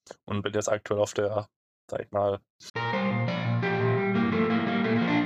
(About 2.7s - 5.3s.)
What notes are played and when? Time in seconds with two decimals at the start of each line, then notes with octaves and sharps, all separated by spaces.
2.75 A#2 A#4
2.93 G3 C5
3.11 A#2
3.28 F3 D5
3.45 A#2
3.62 F3 G4
3.80 A#2
3.98 G3
4.15 G2 A#3
4.32 F3 A3
4.50 A2 A#3
4.66 G3 A#3
4.84 A#2 A3
4.96 A#3
5.01 F3
5.08 D4